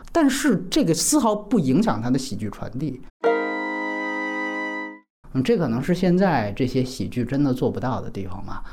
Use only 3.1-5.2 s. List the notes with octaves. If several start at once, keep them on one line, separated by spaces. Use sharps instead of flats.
G#3 C4 D#4 A#4 F5 B5